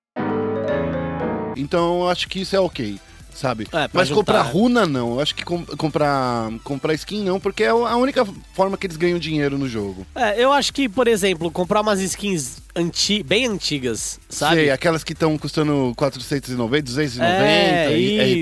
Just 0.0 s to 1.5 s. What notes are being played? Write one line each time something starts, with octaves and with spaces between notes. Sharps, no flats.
G#2 D#3 G3 B3 D#4
A4
G#4
C#5
D#5
E2 C#3 E3 D5
C5
A2 F#3 A#3 D#4 B4